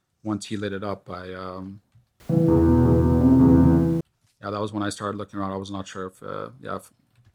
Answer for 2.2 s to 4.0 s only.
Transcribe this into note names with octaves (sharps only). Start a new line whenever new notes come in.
E3
E2
B2
E2
B2
C3
E2
E3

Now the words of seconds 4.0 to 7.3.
yeah, that was when I started looking around. I was not sure if, uh, yeah, if